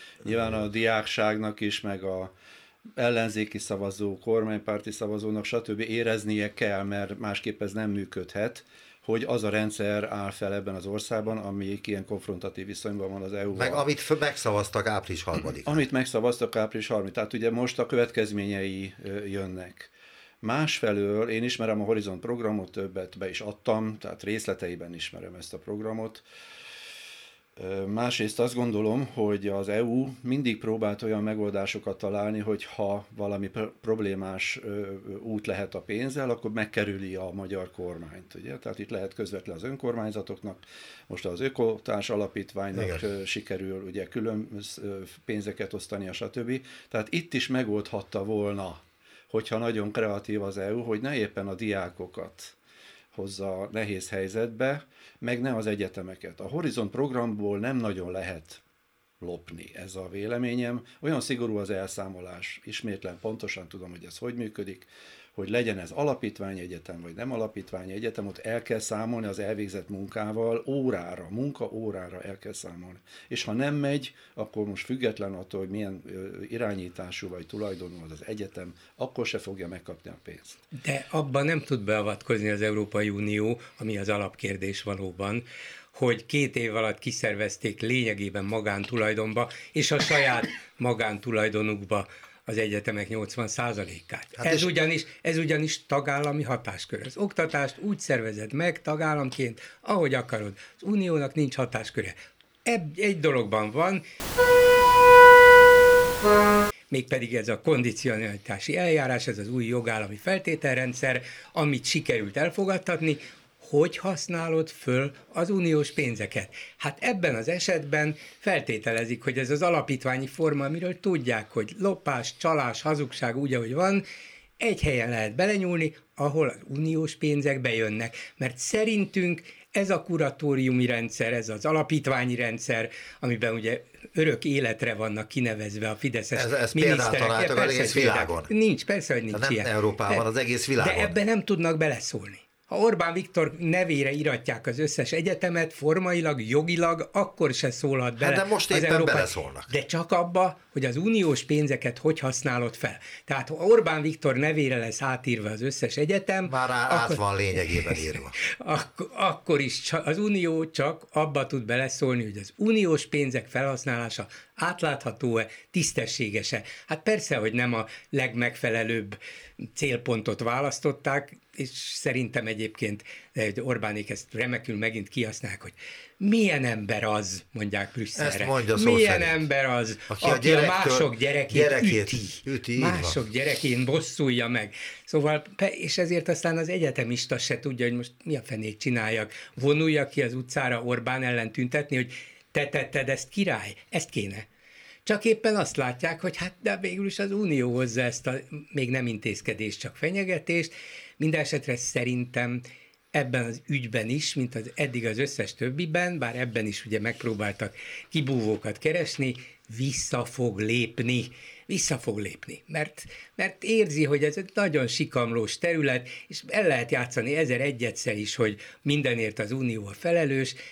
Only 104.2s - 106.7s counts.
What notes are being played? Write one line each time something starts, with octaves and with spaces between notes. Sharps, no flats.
B4
G#3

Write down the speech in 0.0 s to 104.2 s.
nyilván a diákságnak is, meg a ellenzéki szavazó, kormánypárti szavazónak, stb. éreznie kell, mert másképp ez nem működhet, hogy az a rendszer áll fel ebben az országban, ami ilyen konfrontatív viszonyban van az EU-val. Meg amit megszavaztak április 3 Amit megszavaztak április 3 Tehát ugye most a következményei jönnek. Másfelől én ismerem a Horizont programot, többet be is adtam, tehát részleteiben ismerem ezt a programot. Másrészt azt gondolom, hogy az EU mindig próbált olyan megoldásokat találni, hogy ha valami problémás út lehet a pénzzel, akkor megkerüli a magyar kormányt. Ugye? Tehát itt lehet közvetlen az önkormányzatoknak, most az Ökotárs Alapítványnak Igen. sikerül ugye külön pénzeket osztani, stb. Tehát itt is megoldhatta volna hogyha nagyon kreatív az EU, hogy ne éppen a diákokat hozza nehéz helyzetbe, meg ne az egyetemeket. A Horizont programból nem nagyon lehet lopni, ez a véleményem. Olyan szigorú az elszámolás, ismétlen pontosan tudom, hogy ez hogy működik, hogy legyen ez alapítványegyetem, vagy nem alapítványegyetem, ott el kell számolni az elvégzett munkával, órára, munka órára el kell számolni. És ha nem megy, akkor most független attól, hogy milyen irányítású vagy tulajdonú az az egyetem, akkor se fogja megkapni a pénzt. De abban nem tud beavatkozni az Európai Unió, ami az alapkérdés valóban, hogy két év alatt kiszervezték lényegében magántulajdonba, és a saját magántulajdonukba az egyetemek 80%-át. Hát ez, ugyanis, ez ugyanis tagállami hatáskör. Az oktatást úgy szervezed meg tagállamként, ahogy akarod. Az uniónak nincs hatásköre. Ebb, egy dologban van,